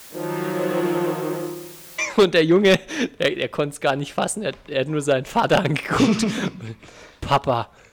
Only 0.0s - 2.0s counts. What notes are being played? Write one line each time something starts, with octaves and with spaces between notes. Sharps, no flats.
D#3 F3 F#3